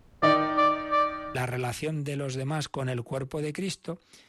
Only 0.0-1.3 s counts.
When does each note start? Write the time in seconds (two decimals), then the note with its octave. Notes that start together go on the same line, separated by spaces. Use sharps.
0.22 D#3 D#4 D5
0.57 D5
0.92 D5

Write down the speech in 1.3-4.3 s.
la relación de los demás con el cuerpo de Cristo,